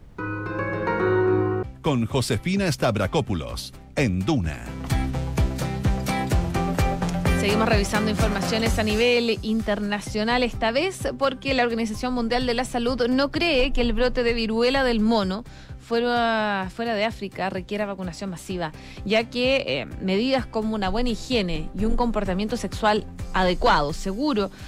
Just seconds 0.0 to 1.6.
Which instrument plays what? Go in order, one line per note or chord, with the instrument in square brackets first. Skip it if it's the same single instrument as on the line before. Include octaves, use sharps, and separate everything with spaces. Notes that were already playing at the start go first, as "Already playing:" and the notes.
[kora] G#2 B4
E3 C5
C#5
G#3 C5
A#4
G#2 F#4
G#2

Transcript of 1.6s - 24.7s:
con Josefina Stavrakopoulos en Duna. Seguimos revisando informaciones a nivel internacional esta vez porque la Organización Mundial de la Salud no cree que el brote de viruela del mono fuera, fuera de África requiera vacunación masiva, ya que eh, medidas como una buena higiene y un comportamiento sexual adecuado, seguro,